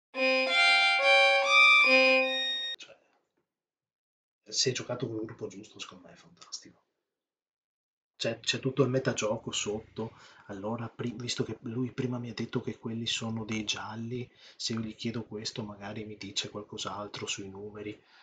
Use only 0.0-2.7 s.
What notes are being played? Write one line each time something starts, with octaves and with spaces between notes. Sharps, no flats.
C4 D#7
F5 G5
C#5 G5
D6 D#6
C4 D#7
A#6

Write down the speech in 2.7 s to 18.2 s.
Cioè, se giocato con il gruppo giusto, secondo me è fantastico c'è, c'è tutto il metagioco sotto. Allora, pri- visto che lui prima mi ha detto che quelli sono dei gialli, se io gli chiedo questo, magari mi dice qualcos'altro sui numeri.